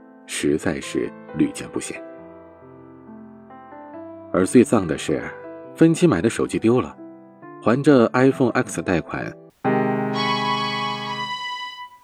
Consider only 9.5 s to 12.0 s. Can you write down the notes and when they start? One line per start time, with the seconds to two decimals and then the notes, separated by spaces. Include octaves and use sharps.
9.64 C3 D#3 G#3
10.15 G#5 B5 C#6
11.06 B5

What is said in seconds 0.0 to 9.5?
实在是屡见不鲜。而最脏的是，分期买的手机丢了。还着 iPhone X 贷款，